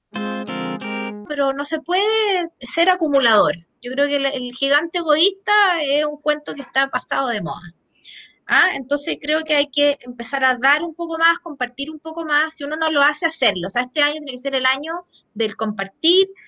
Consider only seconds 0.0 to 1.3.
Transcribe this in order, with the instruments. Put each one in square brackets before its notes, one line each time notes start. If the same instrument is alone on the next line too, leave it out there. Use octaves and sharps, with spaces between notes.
[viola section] G#3 [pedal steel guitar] C4 F4 C5
[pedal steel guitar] D3 F3 C4 F4 A#4 [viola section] G#3
[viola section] G#3 [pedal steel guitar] C4 G4 A#4